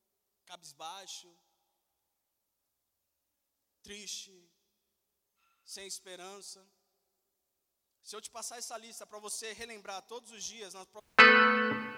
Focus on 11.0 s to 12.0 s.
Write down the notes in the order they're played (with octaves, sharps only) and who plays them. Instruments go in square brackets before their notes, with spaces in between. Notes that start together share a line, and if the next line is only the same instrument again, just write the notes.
[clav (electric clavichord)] A3 B3 A4 B4